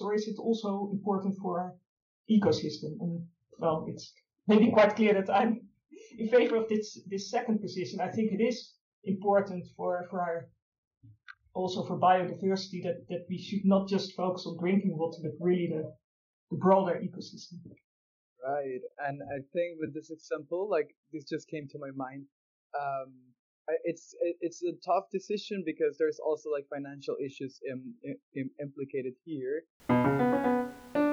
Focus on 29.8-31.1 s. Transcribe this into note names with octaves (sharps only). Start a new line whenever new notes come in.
B2
C#3
B3
C#4
B3
D4